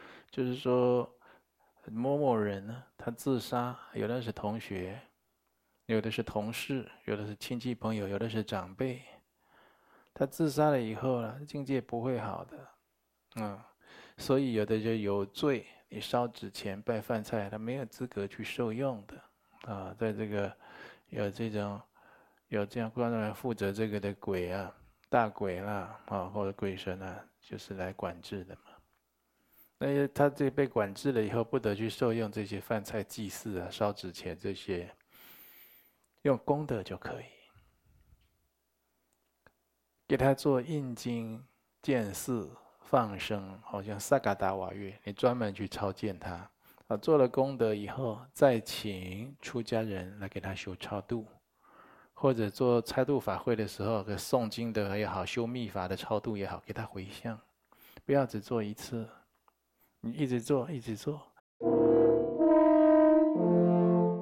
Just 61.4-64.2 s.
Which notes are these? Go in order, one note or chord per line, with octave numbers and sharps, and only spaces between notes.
D2 A#2 B3 E4 A#4
D#4 E4
F3 A3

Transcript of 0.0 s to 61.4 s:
就是说某某人呢，他自杀，有的是同学。有的是同事，有的是亲戚朋友，有的是长辈。他自杀了以后呢，境界不会好的，嗯，所以有的人有罪，你烧纸钱、拜饭菜，他没有资格去受用的啊。在这个有这种有这样专门负责这个的鬼啊、大鬼啦啊，或者鬼神啊，就是来管制的嘛。那他这被管制了以后，不得去受用这些饭菜、祭祀啊、烧纸钱这些，用功德就可以。给他做印经、建寺、放生，好像萨嘎达瓦月，你专门去超荐他啊。做了功德以后，再请出家人来给他修超度，或者做超度法会的时候，给诵经的也好，修密法的超度也好，给他回向，不要只做一次，你一直做，一直做，